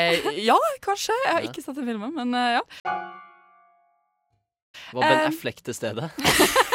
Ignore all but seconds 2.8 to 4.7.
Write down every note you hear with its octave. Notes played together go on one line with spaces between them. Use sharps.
F5 F#5 G#5 C#6 D6 F#6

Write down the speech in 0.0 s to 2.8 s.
Ja, kanskje. Jeg har Ja. ikke sett den filmen, men ja.